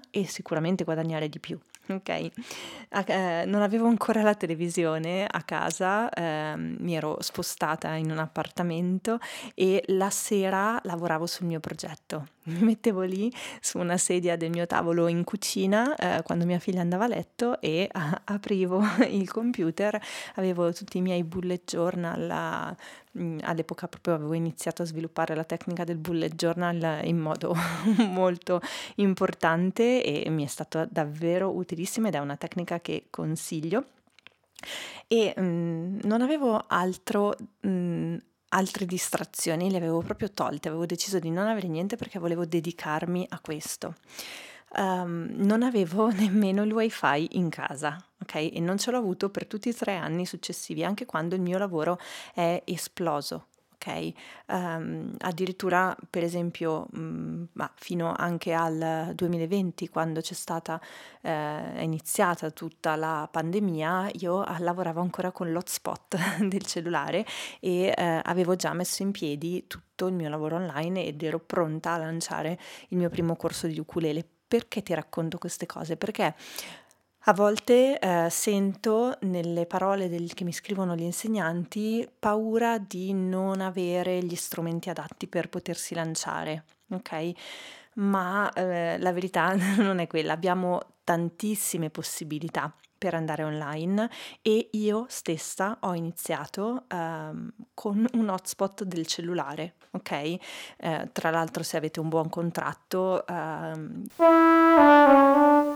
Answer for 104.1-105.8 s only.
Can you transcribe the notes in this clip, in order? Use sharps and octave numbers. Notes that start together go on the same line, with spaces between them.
E4
D4
C#4
D4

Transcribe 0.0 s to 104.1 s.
e sicuramente guadagnare di più. Ok, eh, non avevo ancora la televisione a casa, eh, mi ero spostata in un appartamento e la sera lavoravo sul mio progetto. Mi mettevo lì su una sedia del mio tavolo in cucina eh, quando mia figlia andava a letto e a- aprivo il computer, avevo tutti i miei bullet journal Mm, all'epoca proprio avevo iniziato a sviluppare la tecnica del bullet journal in modo molto importante e mi è stata davvero utilissima ed è una tecnica che consiglio. E mh, mm, non avevo altro, mh, mm, altre distrazioni, le avevo proprio tolte, avevo deciso di non avere niente perché volevo dedicarmi a questo. Um, non avevo nemmeno il wifi in casa, ok? E non ce l'ho avuto per tutti i tre anni successivi, anche quando il mio lavoro è esploso. Ok, um, addirittura per esempio, mh, ma fino anche al 2020, quando c'è stata, eh, iniziata tutta la pandemia, io lavoravo ancora con l'hotspot del cellulare e eh, avevo già messo in piedi tutto il mio lavoro online ed ero pronta a lanciare il mio primo corso di ukulele perché ti racconto queste cose? Perché a volte eh, sento nelle parole del, che mi scrivono gli insegnanti paura di non avere gli strumenti adatti per potersi lanciare, ok? Ma eh, la verità non è quella, abbiamo tantissime possibilità per andare online e io stessa ho iniziato um, con un hotspot del cellulare, ok? Eh, tra l'altro se avete un buon contratto uh,